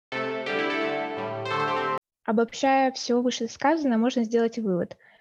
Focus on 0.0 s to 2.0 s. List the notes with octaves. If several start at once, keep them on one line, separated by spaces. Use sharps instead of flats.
C3 A3 A4
D3 G3 G4
E4
A4
D3 A3
A2 G3
C5
D3 A3 A4
C5
G4
C4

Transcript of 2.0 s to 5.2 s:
Обобщая все вышесказанное, можно сделать вывод,